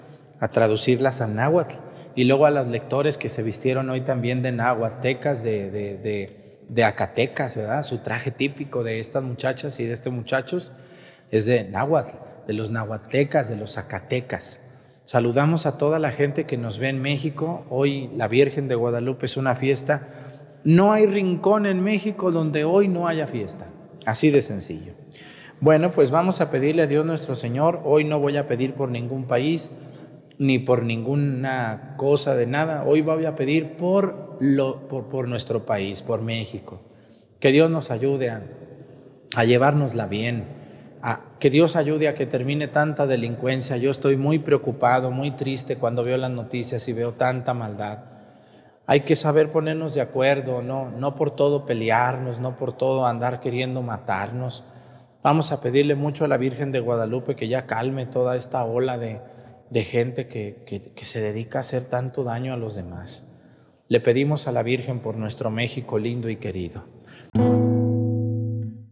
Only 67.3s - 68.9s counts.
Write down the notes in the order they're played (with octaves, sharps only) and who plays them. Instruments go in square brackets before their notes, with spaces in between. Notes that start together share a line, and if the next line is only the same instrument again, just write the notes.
[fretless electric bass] A2 B3